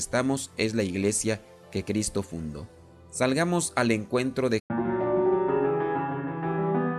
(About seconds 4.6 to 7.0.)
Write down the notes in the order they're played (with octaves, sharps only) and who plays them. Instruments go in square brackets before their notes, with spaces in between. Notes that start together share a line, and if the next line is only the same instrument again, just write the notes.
[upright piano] A#2
[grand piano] F4
[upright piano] F#3
[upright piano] D4 [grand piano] F#4
[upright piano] F#3
[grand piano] G4
[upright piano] F#3
[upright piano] C#3 [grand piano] G#4
[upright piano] E3
E3
C#3
C#3
E3
[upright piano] E3 [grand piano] G4
[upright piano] G3
B3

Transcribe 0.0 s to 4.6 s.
estamos es la iglesia que Cristo fundó. Salgamos al encuentro de